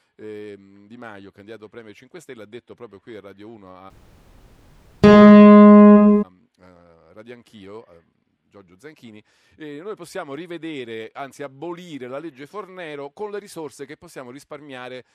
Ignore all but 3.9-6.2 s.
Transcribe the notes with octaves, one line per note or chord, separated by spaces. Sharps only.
G#3